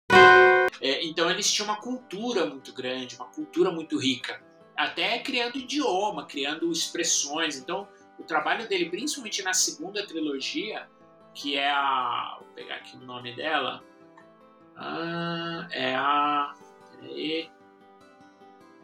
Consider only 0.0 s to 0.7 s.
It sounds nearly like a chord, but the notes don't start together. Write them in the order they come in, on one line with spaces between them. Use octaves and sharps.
B4 F#4 C5